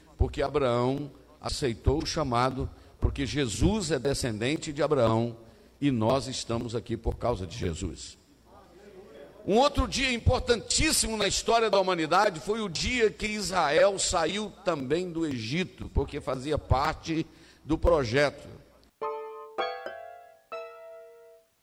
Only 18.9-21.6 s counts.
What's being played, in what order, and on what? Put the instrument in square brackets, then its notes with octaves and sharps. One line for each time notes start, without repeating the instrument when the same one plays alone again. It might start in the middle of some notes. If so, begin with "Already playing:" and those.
[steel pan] A4 [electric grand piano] D5 C6 D#6
[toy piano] A4 B4 [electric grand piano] E5 F5 G#6 [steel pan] G5 C#6
[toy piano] C#5
[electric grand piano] A#4 E5 [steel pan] E6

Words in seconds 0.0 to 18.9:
porque Abraão aceitou o chamado, porque Jesus é descendente de Abraão e nós estamos aqui por causa de Jesus. Um outro dia importantíssimo na história da humanidade foi o dia que Israel saiu também do Egito, porque fazia parte do projeto.